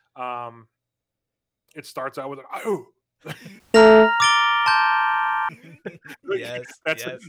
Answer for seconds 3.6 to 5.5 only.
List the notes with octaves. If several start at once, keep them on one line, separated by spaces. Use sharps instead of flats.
A3 A#5 F6 A#6 F7
D6 A6 D7 G7
A5 C6 G6